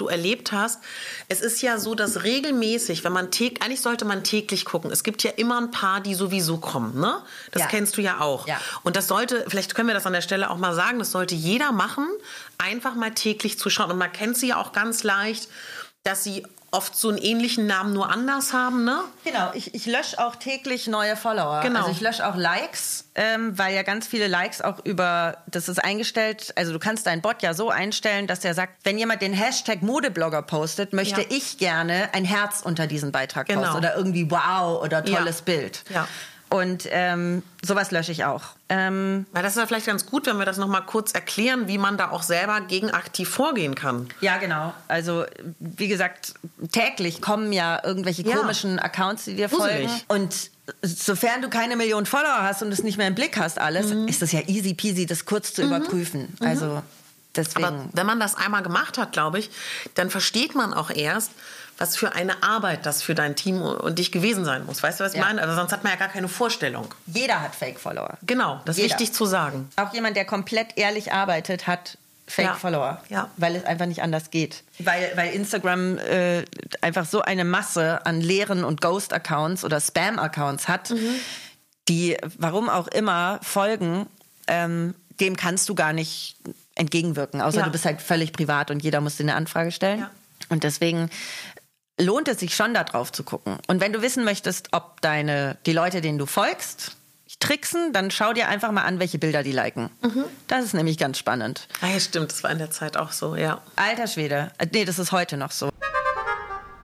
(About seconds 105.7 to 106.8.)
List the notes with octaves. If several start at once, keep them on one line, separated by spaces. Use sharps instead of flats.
C#5 D#5
C5 D5
C5 D5
G4 A4
G#4 A#4
G4